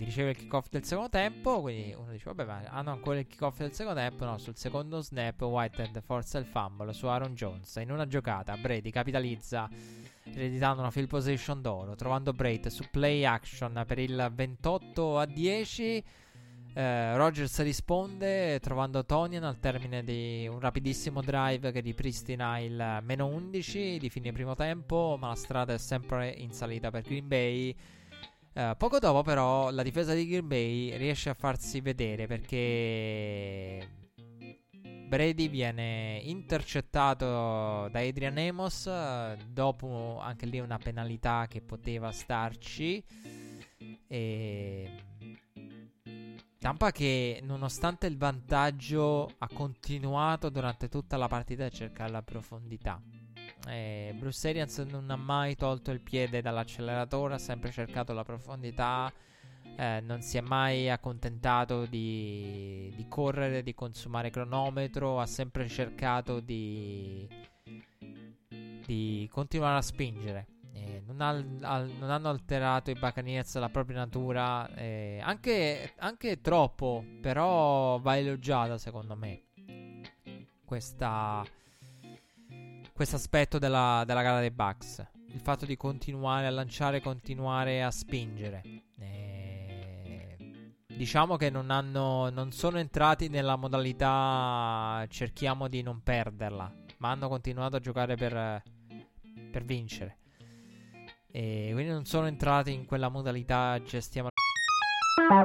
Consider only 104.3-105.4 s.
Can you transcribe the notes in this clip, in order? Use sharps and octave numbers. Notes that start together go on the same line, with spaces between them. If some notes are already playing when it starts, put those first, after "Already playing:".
C#6
A#6
D#6
G#5
E6
E4
G3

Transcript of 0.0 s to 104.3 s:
ricevere il kickoff del secondo tempo. Quindi uno dice: Vabbè, ma hanno ancora il kickoff del secondo tempo. No, sul secondo snap, Whitehead forza il fumble su Aaron Jones. In una giocata, Brady capitalizza ereditando una field position d'oro, trovando Braid su play action per il 28 a 10. Eh, Rogers risponde trovando Tonian al termine di un rapidissimo drive che ripristina il meno 11 di fine primo tempo, ma la strada è sempre in salita per Green Bay. Uh, poco dopo, però, la difesa di Green Bay riesce a farsi vedere perché Brady viene intercettato da Adrian Amos dopo anche lì una penalità che poteva starci. E Tampa che nonostante il vantaggio ha continuato durante tutta la partita a cercare la profondità. E Bruce Arians non ha mai tolto il piede dall'acceleratore, ha sempre cercato la profondità eh, non si è mai accontentato di, di, correre, di consumare cronometro, ha sempre cercato di, di continuare a spingere. Eh, non, ha, al, non, hanno alterato i Buccaneers la propria natura, eh, anche, anche, troppo, però va elogiata secondo me questo aspetto della, della gara dei Bucks. Il fatto di continuare a lanciare, continuare a spingere. Eh, Diciamo che non, hanno, non sono entrati nella modalità cerchiamo di non perderla, ma hanno continuato a giocare per, per vincere. E quindi non sono entrati in quella modalità gestiamo